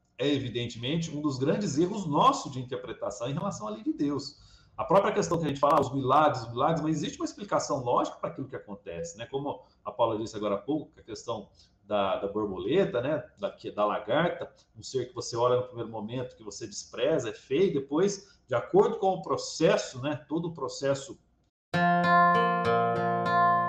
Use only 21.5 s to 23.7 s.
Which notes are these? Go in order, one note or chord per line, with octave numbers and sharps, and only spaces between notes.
F3
F4
A#3
A#2
F3
F4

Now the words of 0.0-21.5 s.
é, evidentemente, um dos grandes erros nossos de interpretação em relação à lei de Deus. A própria questão que a gente fala, ah, os milagres, os milagres, mas existe uma explicação lógica para aquilo que acontece, né? Como a Paula disse agora há pouco, a questão da, da, borboleta, né, da, da lagarta, um ser que você olha no primeiro momento, que você despreza, é feio, depois, de acordo com o processo, né, todo o processo